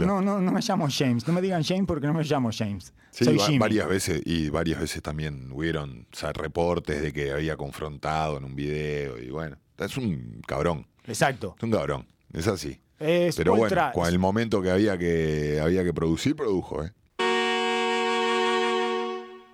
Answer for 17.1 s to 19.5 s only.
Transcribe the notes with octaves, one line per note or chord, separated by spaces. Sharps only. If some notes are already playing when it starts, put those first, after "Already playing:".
A#3 F#4